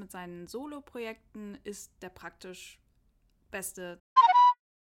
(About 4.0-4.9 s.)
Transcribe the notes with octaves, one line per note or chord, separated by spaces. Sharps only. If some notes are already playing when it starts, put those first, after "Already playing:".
C6
A#5
F#5
B5